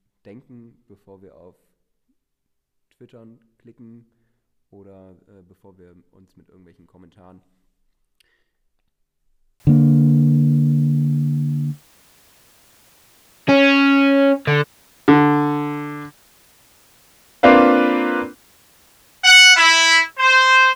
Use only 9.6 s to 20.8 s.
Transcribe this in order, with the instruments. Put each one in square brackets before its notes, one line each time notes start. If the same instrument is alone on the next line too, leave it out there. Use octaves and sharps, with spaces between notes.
[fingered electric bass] D3 A#3
[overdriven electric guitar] C#4
D3
[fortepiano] D3
[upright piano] A#3 C4 D4 F4 B4 F5
[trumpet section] F#5
E4
C5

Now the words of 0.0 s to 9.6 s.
denken, bevor wir auf Twittern klicken oder äh, bevor wir uns mit irgendwelchen Kommentaren